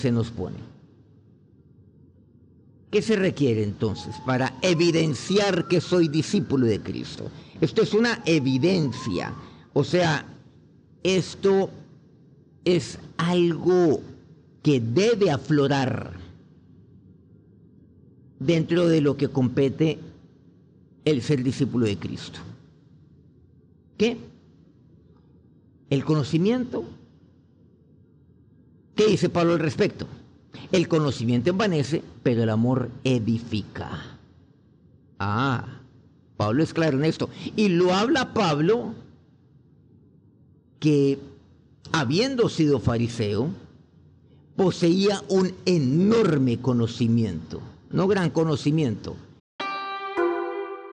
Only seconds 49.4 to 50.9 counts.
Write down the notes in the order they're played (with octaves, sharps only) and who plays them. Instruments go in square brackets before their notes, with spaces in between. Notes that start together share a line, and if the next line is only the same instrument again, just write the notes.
[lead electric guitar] G4
[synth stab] F4 B4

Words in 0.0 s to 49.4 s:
se nos pone. ¿Qué se requiere entonces para evidenciar que soy discípulo de Cristo? Esto es una evidencia, o sea, esto es algo que debe aflorar dentro de lo que compete el ser discípulo de Cristo. ¿Qué? El conocimiento. ¿Qué dice Pablo al respecto? El conocimiento envanece, pero el amor edifica. Ah, Pablo es claro en esto. Y lo habla Pablo que habiendo sido fariseo, poseía un enorme conocimiento, no gran conocimiento,